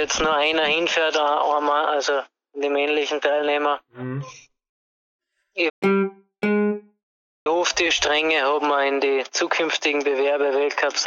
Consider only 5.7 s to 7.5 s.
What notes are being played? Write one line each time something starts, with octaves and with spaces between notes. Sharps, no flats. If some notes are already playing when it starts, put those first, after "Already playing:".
G3
G#3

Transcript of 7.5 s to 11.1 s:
hoffe, die Strenge haben wir in die zukünftigen Bewerbe Weltcups